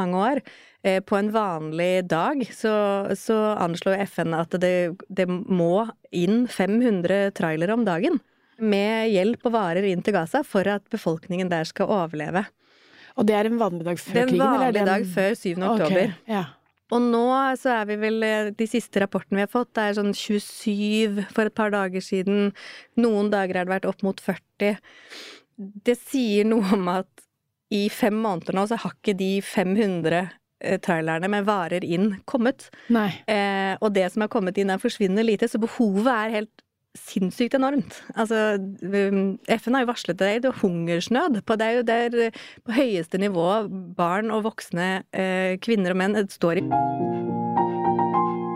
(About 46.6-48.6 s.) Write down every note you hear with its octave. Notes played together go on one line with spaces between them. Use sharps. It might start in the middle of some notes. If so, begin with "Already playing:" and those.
Already playing: C3 D#3
C3 D#3 F5 G#5
A#2 F3
A#2 F3
A#2 F3 G5 A#5
A#2 F3 G5 A#5
G5 A#5
A#2 F3 G#5 C6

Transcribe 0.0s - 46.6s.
mange år. Uh, på en vanlig dag så, så anslår FN at det, det må inn 500 trailere om dagen med hjelp og varer inn til Gaza for at befolkningen der skal overleve. Og det er en vanlig dag før krigen? Det er en vanlig dag før 7. oktober. Ok, Ja. Og nå så er vi vel eh, De siste rapportene vi har fått, det er sånn 27 for et par dager siden. Noen dager har det vært opp mot 40. Det sier noe om at i fem måneder nå så har ikke de 500 eh, trailerne med varer inn kommet. Eh, og det som har kommet inn er forsvinnende lite, så behovet er helt sinnssykt enormt. Altså, um, FN har jo varslet det, det er hungersnød. På, det er jo der på høyeste nivå barn og voksne, eh, kvinner og menn, står